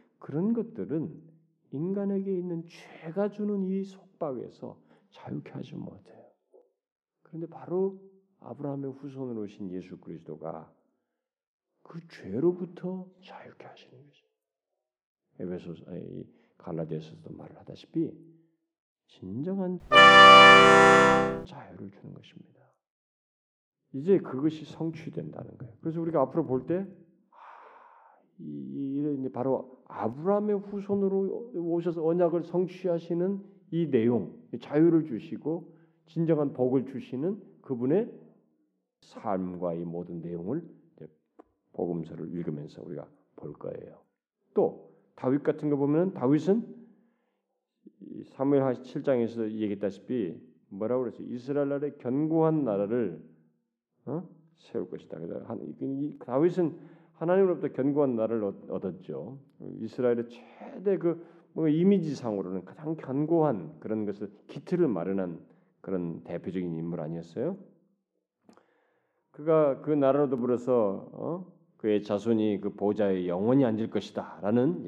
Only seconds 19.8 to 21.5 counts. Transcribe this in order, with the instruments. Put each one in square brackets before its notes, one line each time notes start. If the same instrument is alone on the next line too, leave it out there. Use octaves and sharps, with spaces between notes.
[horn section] C3 E3 G3 D5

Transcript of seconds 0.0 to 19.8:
그런 것들은 인간에게 있는 죄가 주는 이 속박에서 자유케 하지 못해요. 그런데 바로 아브라함의 후손으로 오신 예수 그리스도가 그 죄로부터 자유케 하시는 거죠. 에베소 갈라디아서도 말을 하다시피 진정한